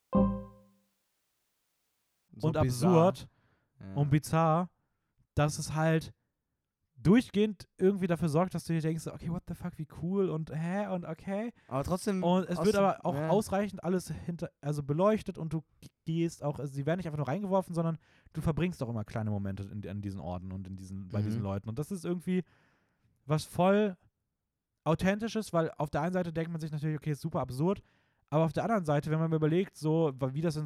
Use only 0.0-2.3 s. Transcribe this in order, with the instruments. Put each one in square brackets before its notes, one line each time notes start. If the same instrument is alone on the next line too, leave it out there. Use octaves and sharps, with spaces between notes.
[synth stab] A1 G3 C5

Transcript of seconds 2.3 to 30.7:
So und bizarr. absurd ja. und bizarr, dass es halt durchgehend irgendwie dafür sorgt, dass du dir denkst, okay, what the fuck, wie cool und hä und okay. aber trotzdem. Und es wird aber auch ja. ausreichend alles hinter, also beleuchtet und du gehst auch, also sie werden nicht einfach nur reingeworfen, sondern du verbringst auch immer kleine Momente in, in diesen Orten und in diesen, bei Mhm. diesen Leuten. Und das ist irgendwie was voll authentisches, weil auf der einen Seite denkt man sich natürlich, okay, ist super absurd, aber auf der anderen Seite, wenn man mir überlegt, so, wie das in